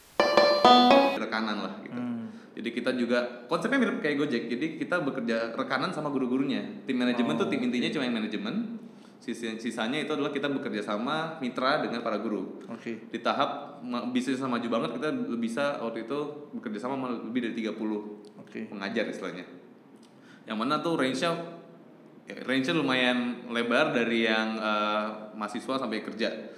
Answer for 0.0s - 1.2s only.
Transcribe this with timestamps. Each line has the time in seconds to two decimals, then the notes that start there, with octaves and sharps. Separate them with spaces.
0.20 D5
0.37 D5
0.65 B3
0.91 C#4